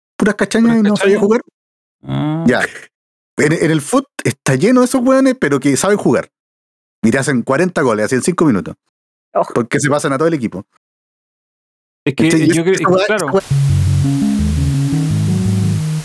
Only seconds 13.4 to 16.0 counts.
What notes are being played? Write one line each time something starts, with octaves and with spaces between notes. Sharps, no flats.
C#3
F#2
C#3
C#4
G#3
D#2
C#3
C#4
D#3
G#2
F#3
G#2
D#3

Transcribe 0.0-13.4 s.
puras cachañas ¿Puras y no sabía jugar. Ah. Ya. En, en el foot está lleno de esos weones, pero que saben jugar. Y te hacen 40 goles, así en 5 minutos. Ojo. Porque se pasan a todo el equipo. Es que yo creo weá- claro.